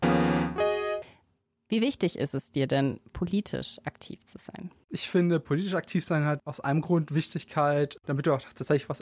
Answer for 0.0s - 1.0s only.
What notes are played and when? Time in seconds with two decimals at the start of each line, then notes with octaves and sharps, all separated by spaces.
0.02 D#2 F3 A#3 B3 C#4 G#4
0.56 F#4 G#4 D#5